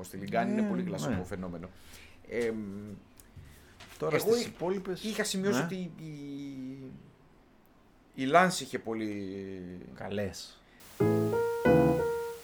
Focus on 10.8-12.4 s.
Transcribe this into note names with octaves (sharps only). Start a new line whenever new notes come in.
A1 A2 E3 G#4
A#4
D#2 C#3 E3 B4
A#4